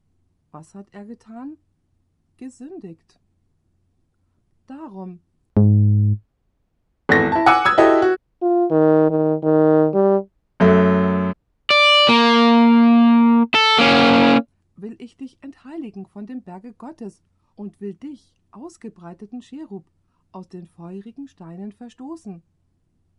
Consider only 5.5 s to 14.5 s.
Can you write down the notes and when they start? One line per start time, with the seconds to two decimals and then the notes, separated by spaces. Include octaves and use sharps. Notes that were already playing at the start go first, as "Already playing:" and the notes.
5.57 G#2
7.09 G#1 E2 A4 A#6
7.32 E4 A5
7.46 F#5 G#5 D6 E6 F#6
7.65 D#6 E6 G#6
7.78 E4 F#4 G4 A4 D#5
8.02 F#4
8.42 F4
8.71 D#3
9.10 D#3
9.43 D#3
9.94 G3
10.60 F#2 F#3 A3
11.70 D5
12.09 A#3
13.55 A4
13.79 A#3 C#4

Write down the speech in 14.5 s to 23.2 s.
will ich dich entheiligen von dem Berge Gottes und will dich, ausgebreiteten Cherub, aus den feurigen Steinen verstoßen.